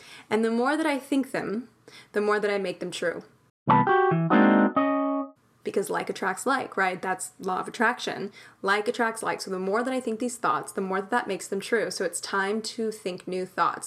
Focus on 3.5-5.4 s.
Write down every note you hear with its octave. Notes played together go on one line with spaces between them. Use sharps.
C2 E3 B3 C#5 A5 B5
F#4 G4
E3
G#3 A#3 C4 D4 D#4 F#4
C#4 D#5